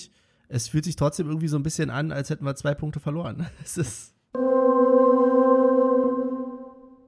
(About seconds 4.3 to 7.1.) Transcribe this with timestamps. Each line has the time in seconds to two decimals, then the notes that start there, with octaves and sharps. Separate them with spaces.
4.35 B3 C4 C5